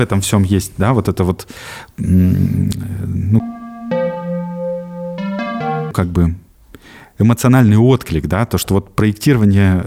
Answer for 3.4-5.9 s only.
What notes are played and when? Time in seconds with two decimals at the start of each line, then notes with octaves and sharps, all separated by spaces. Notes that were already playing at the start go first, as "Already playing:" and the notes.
Already playing: A#3
3.91 F3
5.18 G3
5.39 A#3
5.60 D#3